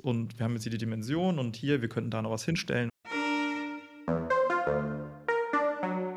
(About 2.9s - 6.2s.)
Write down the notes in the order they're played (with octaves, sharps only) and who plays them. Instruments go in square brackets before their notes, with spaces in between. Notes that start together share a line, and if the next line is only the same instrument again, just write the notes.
[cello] D4 A#4
[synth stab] E2
C5
F4
D2
A#4
D4
F#3